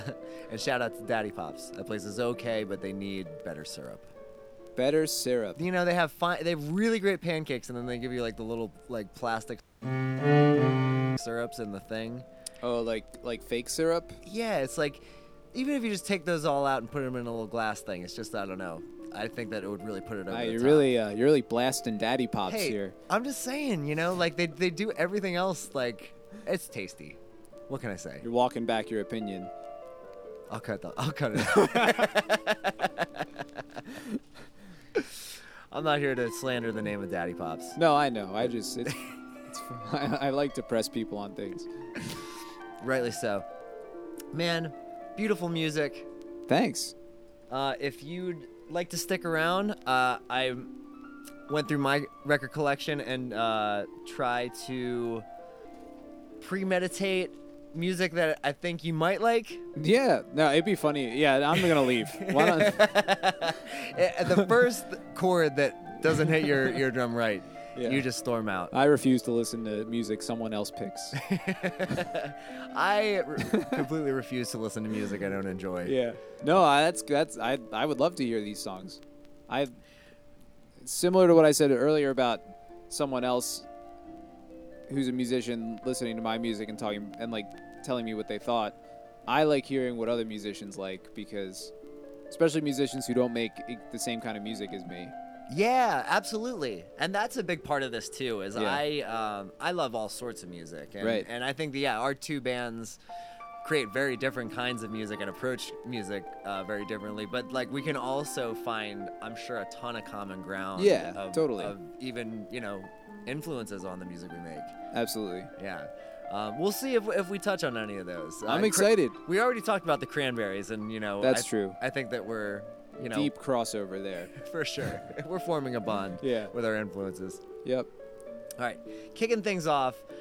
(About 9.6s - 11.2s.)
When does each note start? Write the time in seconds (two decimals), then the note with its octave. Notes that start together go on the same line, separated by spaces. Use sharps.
9.84 C3
10.21 D3
10.58 C3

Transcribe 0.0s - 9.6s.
and shout out to Daddy Pops. That place is okay, but they need better syrup. Better syrup. You know, they have fine. They have really great pancakes, and then they give you like the little like plastic